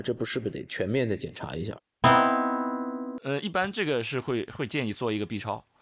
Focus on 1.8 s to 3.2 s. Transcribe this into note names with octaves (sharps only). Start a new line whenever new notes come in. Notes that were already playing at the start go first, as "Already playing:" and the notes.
B3 C4 D#4 E4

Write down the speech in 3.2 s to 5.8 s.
呃，一般这个是会会建议做一个 B 超，